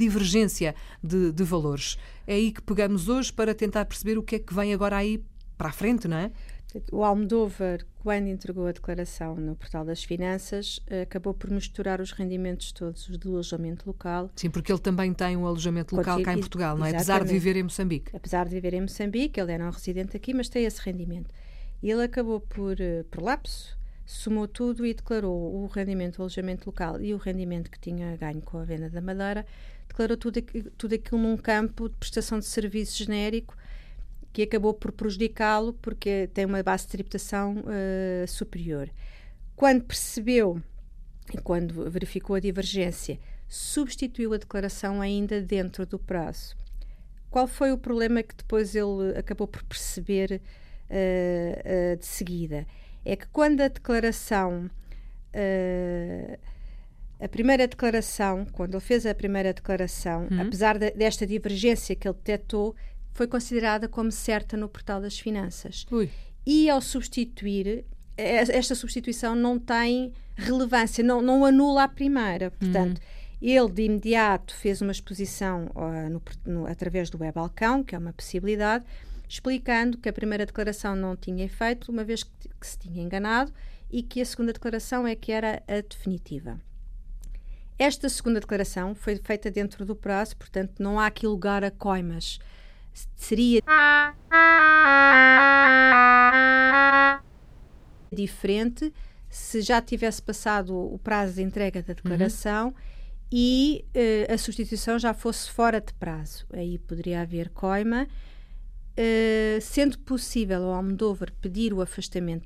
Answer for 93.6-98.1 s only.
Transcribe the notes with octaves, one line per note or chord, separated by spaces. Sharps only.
D#4
D4
E4
D#4
C#4
C4
C#4
C4
B3
C4
C#4
C#4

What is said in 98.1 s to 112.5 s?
diferente se já tivesse passado o prazo de entrega da declaração uhum. e uh, a substituição já fosse fora de prazo. Aí poderia haver coima. Uh, sendo possível ao Almodóvar pedir o afastamento